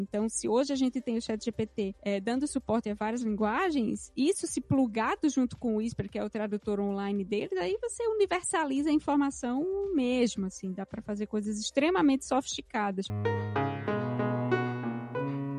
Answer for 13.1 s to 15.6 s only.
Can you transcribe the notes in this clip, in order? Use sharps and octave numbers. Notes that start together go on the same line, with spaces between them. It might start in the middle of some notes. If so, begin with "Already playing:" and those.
Already playing: G#2
A#4
C#3
B2 G#3
G#3
F#4
A#2
C#3 B4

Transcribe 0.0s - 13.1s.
Então, se hoje a gente tem o ChatGPT é, dando suporte a várias linguagens, isso se plugado junto com o Whisper, que é o tradutor online deles, aí você universaliza a informação mesmo, assim, dá para fazer coisas extremamente sofisticadas.